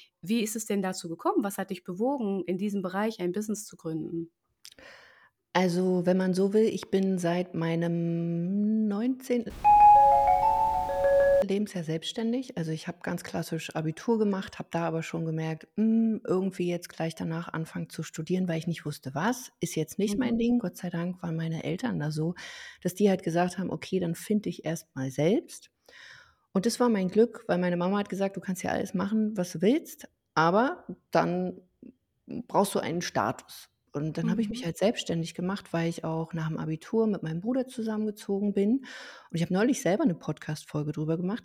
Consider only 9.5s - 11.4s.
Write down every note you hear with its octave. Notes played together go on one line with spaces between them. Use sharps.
G#5
G#5
C#5
F5
F#5
A5
A5
F#5
C#5
C#5
C#5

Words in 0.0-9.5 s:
Wie ist es denn dazu gekommen? Was hat dich bewogen, in diesem Bereich ein Business zu gründen? Also, wenn man so will, ich bin seit meinem 19.